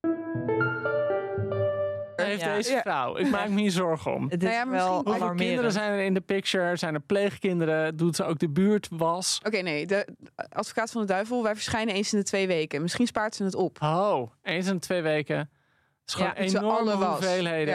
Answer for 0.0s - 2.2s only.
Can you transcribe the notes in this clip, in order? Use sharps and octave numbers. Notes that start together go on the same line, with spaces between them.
E4
B2
A4
F6
D5
G4
G#2
D5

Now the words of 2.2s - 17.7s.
heeft Ja. deze vrouw? Ik maak me hier zorgen om. Het is Nou ja, misschien- wel Hoeveel kinderen zijn er in de picture? Zijn er pleegkinderen? Doet ze ook de buurtwas? Oké, nee. De advocaat van de duivel. Wij verschijnen eens in de twee weken. Misschien spaart ze het op. Oh, eens in de twee weken. Het is gewoon Ja, enorme hoeveelheden.